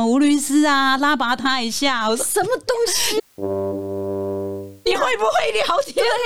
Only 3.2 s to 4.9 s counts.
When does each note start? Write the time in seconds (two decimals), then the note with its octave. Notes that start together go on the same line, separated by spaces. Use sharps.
3.39 G2
3.73 G2